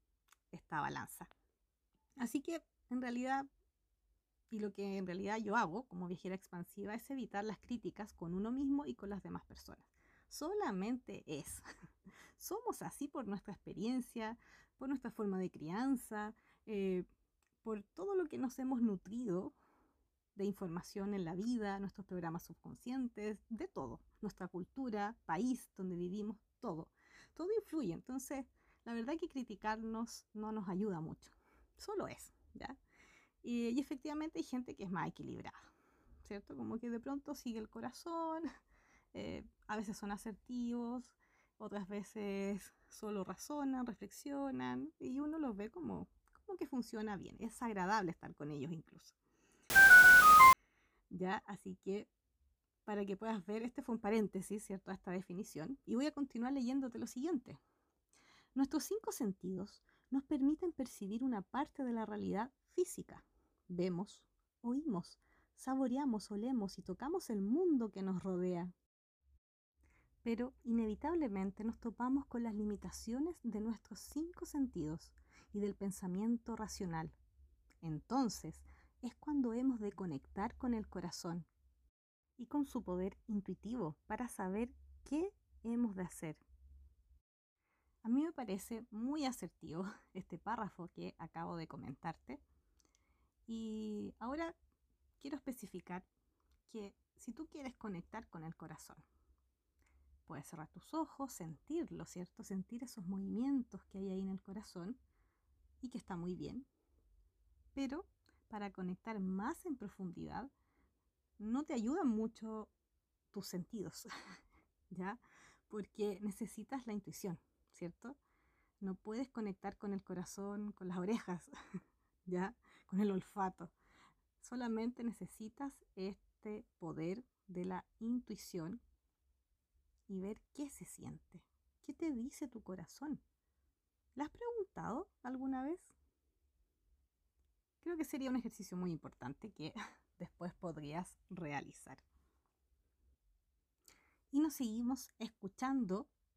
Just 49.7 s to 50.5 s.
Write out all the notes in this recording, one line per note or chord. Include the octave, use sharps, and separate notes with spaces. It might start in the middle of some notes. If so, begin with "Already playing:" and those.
G5
F#5
F#5
D#6
C6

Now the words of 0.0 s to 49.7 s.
esta balanza. Así que en realidad, y lo que en realidad yo hago como viajera expansiva es evitar las críticas con uno mismo y con las demás personas solamente es. Somos así por nuestra experiencia, por nuestra forma de crianza, eh, por todo lo que nos hemos nutrido de información en la vida, nuestros programas subconscientes, de todo. nuestra cultura, país donde vivimos, todo. Todo influye. Entonces, la verdad que criticarnos no nos ayuda mucho. Solo es, ¿ya? Y, efectivamente hay gente que es más equilibrada, ¿cierto? Como que de pronto sigue el corazón, eh, a veces son asertivos, otras veces solo razonan, reflexionan y uno los ve como, como que funciona bien. Es agradable estar con ellos incluso.